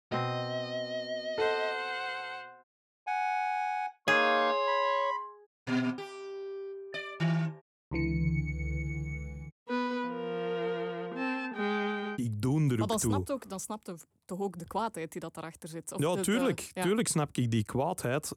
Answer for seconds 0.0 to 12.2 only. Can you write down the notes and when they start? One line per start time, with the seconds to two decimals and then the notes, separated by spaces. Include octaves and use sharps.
0.12 B2 C4 D#5
1.38 A4 C5 F#5
3.07 F#5 G#5
4.08 A#3 D#4 G#4 C#5 F5 C6
4.67 B5
5.67 A#2
5.98 G4
6.94 D5
7.20 D#3
7.91 C#2 D3 E3 C#7
9.68 B3 B4
10.08 F3 A#4
11.15 C4 A5
11.55 G#3 G5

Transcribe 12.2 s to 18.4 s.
Ik doe er Maar ook dan toe. snapt, ook, dan snapt toch ook de kwaadheid die dat daarachter zit. Of Ja, de- de- tuurlijk, ja. tuurlijk snap ik die kwaadheid.